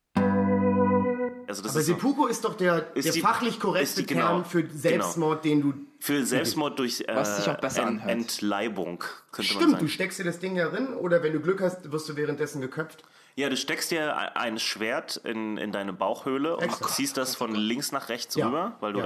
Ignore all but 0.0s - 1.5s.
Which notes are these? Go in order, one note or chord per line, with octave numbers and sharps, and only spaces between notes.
G2 B3 B4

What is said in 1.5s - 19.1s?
Also das Aber ist so, Seppuku ist doch der, Ist der die- fachlich korrekte die- genau, Term für Selbstmord, den du... für Selbstmord durch äh, Was sich auch besser Ent-. Entleibung, könnte man Stimmt, sagen. du steckst dir das Ding ja drin oder wenn du Glück hast, wirst du währenddessen geköpft. Ja, du steckst dir ein Schwert in, in deine Bauchhöhle und Exakt. ziehst das von links nach rechts Ja. rüber, weil du Ja.